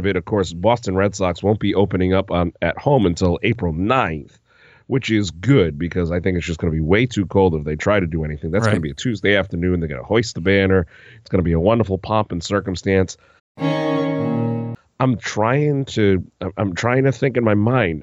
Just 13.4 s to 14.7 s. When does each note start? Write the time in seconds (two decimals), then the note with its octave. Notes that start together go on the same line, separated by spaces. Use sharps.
13.58 D#3 C#4 C#5
14.18 A#2